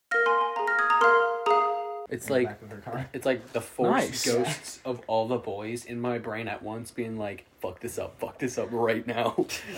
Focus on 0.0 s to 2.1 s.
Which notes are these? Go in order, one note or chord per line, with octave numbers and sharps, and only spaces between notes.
A#4 F5 F6 A#6
G#5 C6
G#5
G#4 F5 A#5
F6 A#6
D#6 G#6
A#5 D#6
A#4 F5 C6 F6
G#4 F5 A#5 D#6